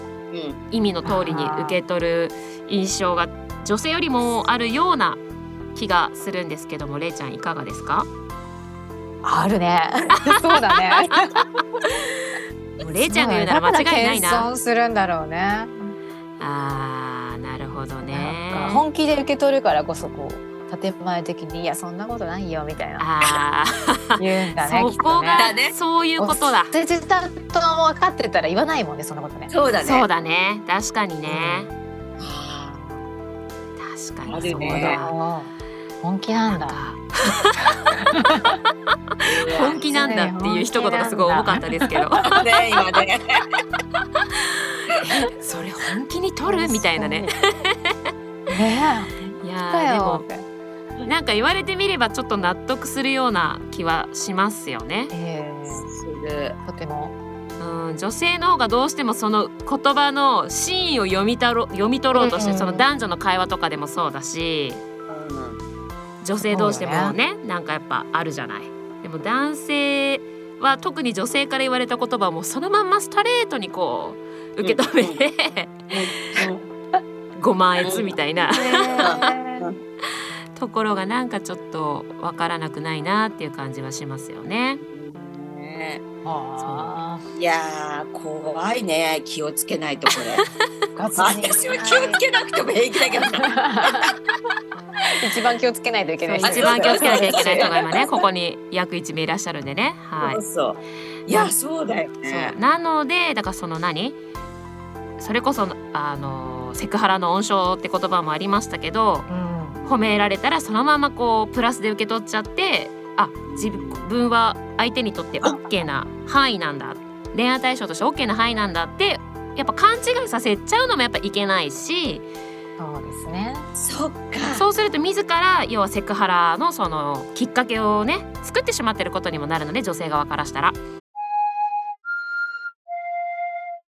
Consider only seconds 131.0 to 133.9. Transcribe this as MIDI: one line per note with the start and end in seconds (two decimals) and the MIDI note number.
131.16 131.89 80
132.05 132.65 89
132.87 133.72 77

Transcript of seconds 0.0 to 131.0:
うん。意味の通りに受け取る印象が女性よりもあるような気がするんですけどもれいちゃんいかがですか？あるね。そうだね。もうれいちゃんが言うなら間違いないだからな謙遜するんだろうね。あーなるほどねか本気で受け取るからこそこう建前的にいやそんなことないよみたいなあ言うんだね。ーそこがだねそういうことだとね。絶対と分かってたら言わないもんねそんなことね。そうだねそうだね確かにねあ確かに。あるそうねだ。本気なんだ。なんか。本気なんだっていう一言がすごい重かったですけど。ーね今ね。え それ本気に取る？みたいなね。ね。いやーでよ。も。なんか言われてみればちょっと納得するような気はしますよね。えする。ーとても。うん、女性の方がどうしてもその言葉の真意を読みたろ読み取ろうとして、うんその男女の会話とかでもそうだし女性同士でもねなんかやっぱあるじゃない。でも男性は特に女性から言われた言葉をもうそのまんまストレートにこう受け止めて、ご満悦みたいな。ところがなんかちょっとわからなくないなっていう感じはしますよね。ね。あ。いやー怖いね。気をつけないとこれ。私は気をつけなくても平気だけど。な一番気をつけないといけない。人一番気をつけなきゃいけない人が今ね。ここに約1名いらっしゃるんでね。はい。そう。そう。いやそうだよね。そう。なのでだからその何？それこそあのセクハラの温床って言葉もありましたけどうん。褒められたらそのままこうプラスで受け取っちゃってあ自分は相手にとって OK な範囲なんだ 恋愛対象として OK な範囲なんだって やっぱ勘違いさせちゃうのもやっぱいけないしそうですね。そっかそうすると自ら要はセクハラのそのきっかけをね作ってしまってることにもなるので女性側からしたら。